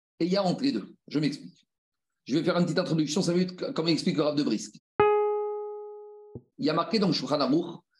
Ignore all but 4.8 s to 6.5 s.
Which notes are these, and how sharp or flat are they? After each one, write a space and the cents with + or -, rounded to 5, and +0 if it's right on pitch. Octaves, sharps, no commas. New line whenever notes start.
G#4 +10